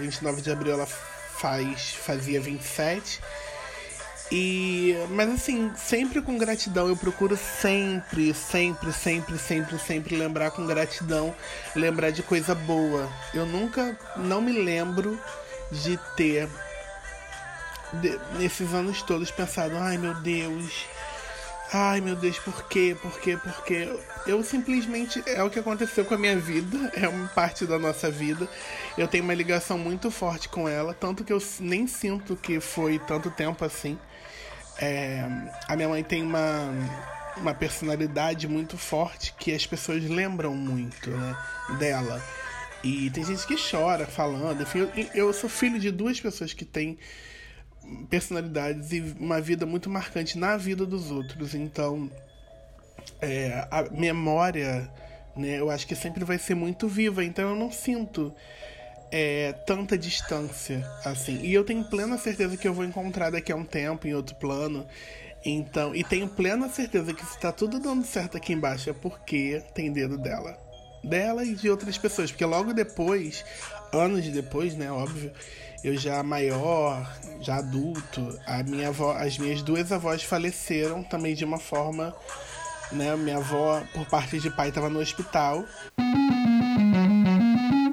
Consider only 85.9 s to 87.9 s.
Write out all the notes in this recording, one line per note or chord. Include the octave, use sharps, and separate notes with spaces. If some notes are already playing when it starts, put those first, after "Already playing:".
B3
C#4
B3
A#3
B3
G#3
F#3
G#3
F#3
A#3
B3
C#4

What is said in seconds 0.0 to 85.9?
29 de abril, ela faz, fazia 27. E, mas assim, sempre com gratidão, eu procuro sempre, sempre, sempre, sempre, sempre lembrar com gratidão, lembrar de coisa boa. Eu nunca, não me lembro de ter de- nesses anos todos pensado, ai meu Deus, ai meu Deus, por quê, por quê, por quê? Eu simplesmente, é o que aconteceu com a minha vida, é uma parte da nossa vida. Eu tenho uma ligação muito forte com ela, tanto que eu nem sinto que foi tanto tempo assim. É, a minha mãe tem uma, uma personalidade muito forte que as pessoas lembram muito né, dela. E tem gente que chora falando. Enfim, eu, eu sou filho de duas pessoas que têm personalidades e uma vida muito marcante na vida dos outros. Então, é, a memória, né, eu acho que sempre vai ser muito viva. Então, eu não sinto é, tanta distância assim. E eu tenho plena certeza que eu vou encontrar daqui a um tempo em outro plano. Então, e tenho plena certeza que se tá tudo dando certo aqui embaixo é porque tem dedo dela. Dela e de outras pessoas, porque logo depois, anos depois, né, óbvio, eu já maior, já adulto, a minha avó, as minhas duas avós faleceram também de uma forma, né, minha avó por parte de pai estava no hospital,